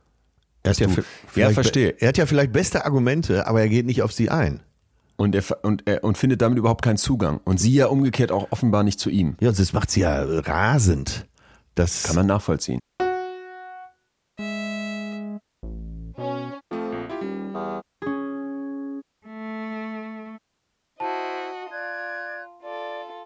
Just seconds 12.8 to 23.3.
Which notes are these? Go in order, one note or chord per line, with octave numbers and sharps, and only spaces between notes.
F#4
G#3 E5
A1
B2 C#4
F2 F3 A3
A#1
E4 F4 G4
D#1 G3
E2
C#4 G#4
A3
E4 F#4 C5 D#5 A5
F4 D5 F#6 G#6
F4 A4 D5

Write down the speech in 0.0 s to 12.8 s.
Er hat Ja, vielleicht- verstehe. Er hat ja vielleicht beste Argumente, aber er geht nicht auf sie ein. Und er, und er und findet damit überhaupt keinen Zugang. Und sie ja umgekehrt auch offenbar nicht zu ihm. Ja, und das macht sie ja rasend. Das, Kann man nachvollziehen.